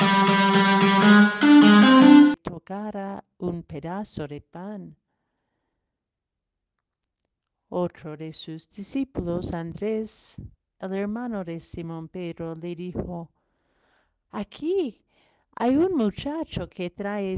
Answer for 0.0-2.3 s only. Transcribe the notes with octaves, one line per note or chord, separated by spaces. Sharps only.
G3
G3
G3
G3
G#3
D4
G#3
C4
D4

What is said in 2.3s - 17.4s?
tocara un pedazo de pan. Otro de sus discípulos, Andrés, el hermano de Simón Pedro, le dijo, Aquí hay un muchacho que trae